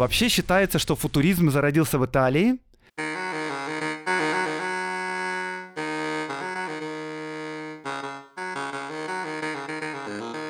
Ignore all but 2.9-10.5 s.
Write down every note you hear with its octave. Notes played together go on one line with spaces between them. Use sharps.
D#3
F#3
D#3
C#3
D#3
D#3
F#3
D#3
F#3
D#3
F#3
D#3
C#3
F#3
F#3
D#3
D#3
C#3
C#3
F#3
C#3
C#3
D#3
F#3
D#3
D#3
C#3
D#3
D#3
C#3
G#2
A#2
D#3